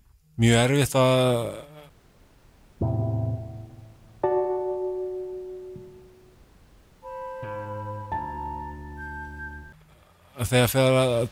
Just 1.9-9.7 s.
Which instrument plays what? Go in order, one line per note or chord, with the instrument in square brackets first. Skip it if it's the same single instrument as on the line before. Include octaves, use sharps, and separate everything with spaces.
[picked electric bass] E2 A2 C3
[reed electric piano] F#4 D5 A5
[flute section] C5 A5 B5
[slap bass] G#2
[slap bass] D2 [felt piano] A5 [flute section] A#5
[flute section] G6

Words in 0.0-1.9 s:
mjög erfitt að